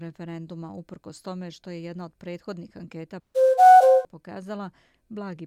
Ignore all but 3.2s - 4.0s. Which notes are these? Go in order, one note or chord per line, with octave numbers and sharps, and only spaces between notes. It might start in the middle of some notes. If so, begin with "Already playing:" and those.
C5
F#5
C5